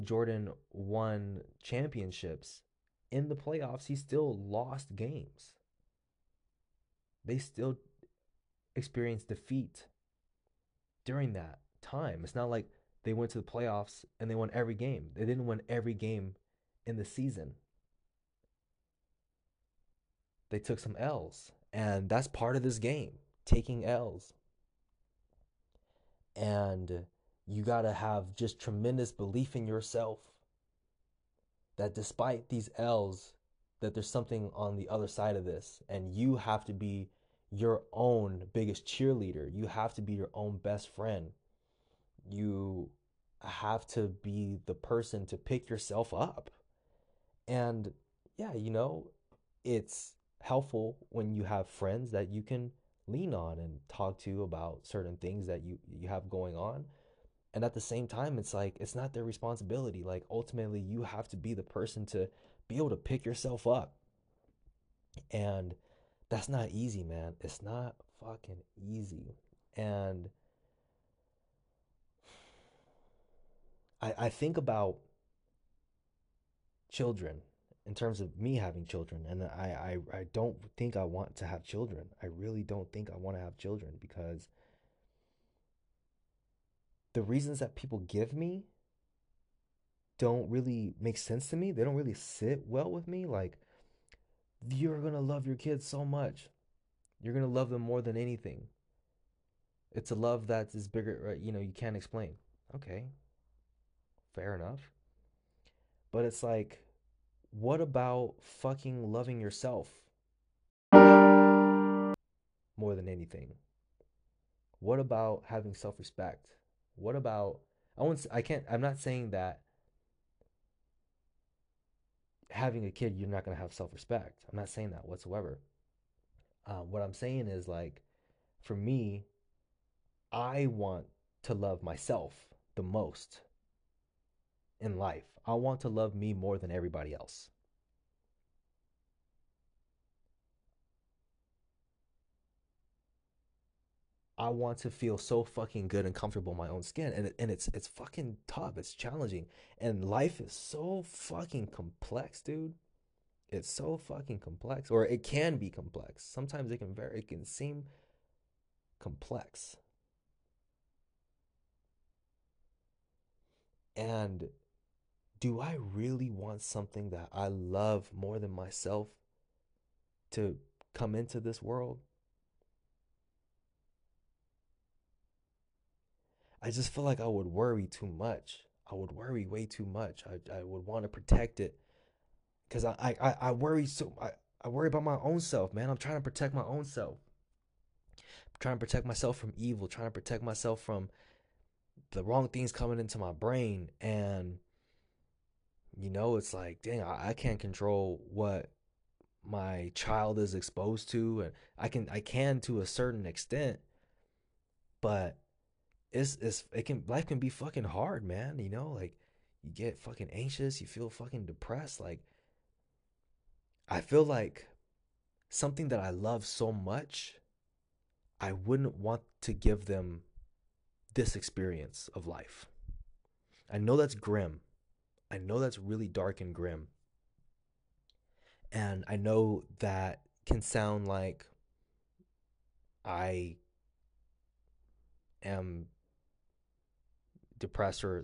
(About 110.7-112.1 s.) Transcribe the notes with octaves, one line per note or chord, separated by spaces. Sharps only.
G3 D4 G4 A#4